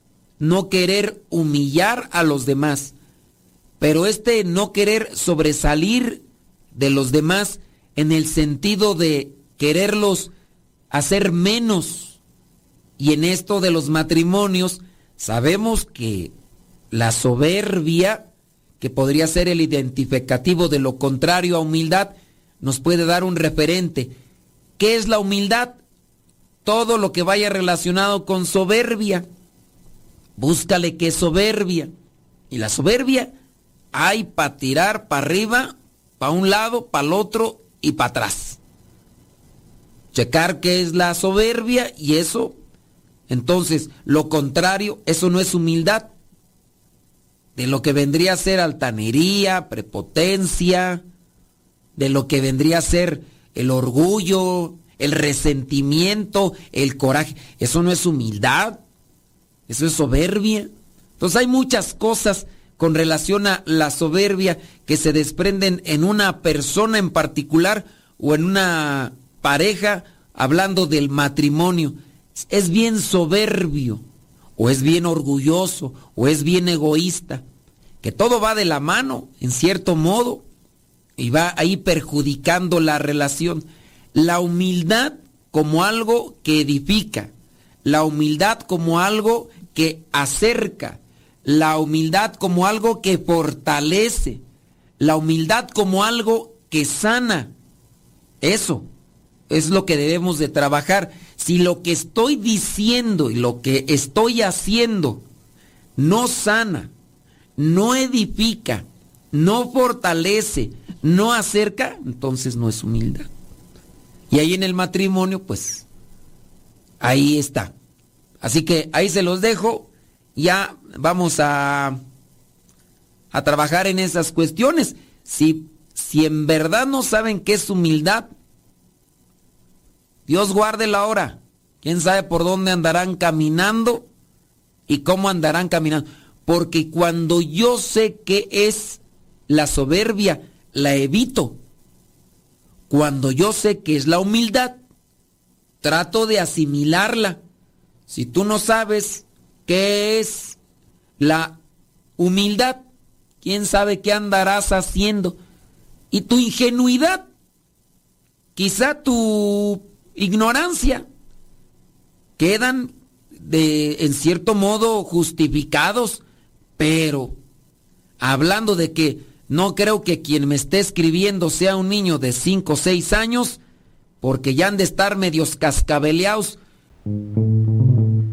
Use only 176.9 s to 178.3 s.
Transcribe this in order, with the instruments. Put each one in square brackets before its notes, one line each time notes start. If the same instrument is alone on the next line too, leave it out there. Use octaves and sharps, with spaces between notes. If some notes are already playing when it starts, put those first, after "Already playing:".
[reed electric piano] G#2
A2
A2
C3
B2
A2